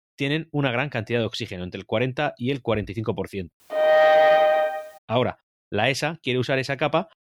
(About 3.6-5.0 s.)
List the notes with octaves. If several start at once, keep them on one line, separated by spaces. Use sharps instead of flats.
D#5 G5